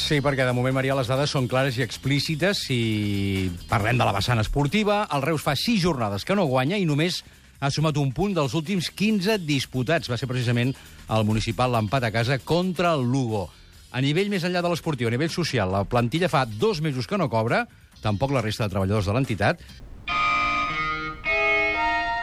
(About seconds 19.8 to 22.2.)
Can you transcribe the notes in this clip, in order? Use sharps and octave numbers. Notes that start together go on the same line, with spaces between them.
D4 F4 D#6
D#3
D#4 G#4 E5
F5 A#5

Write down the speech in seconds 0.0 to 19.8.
Sí, perquè de moment, Maria, les dades són clares i explícites. Si parlem de la vessant esportiva, el Reus fa sis jornades que no guanya i només ha sumat un punt dels últims 15 disputats. Va ser precisament el municipal l'empat a casa contra el Lugo. A nivell més enllà de l'esportiu, a nivell social, la plantilla fa dos mesos que no cobra, tampoc la resta de treballadors de l'entitat,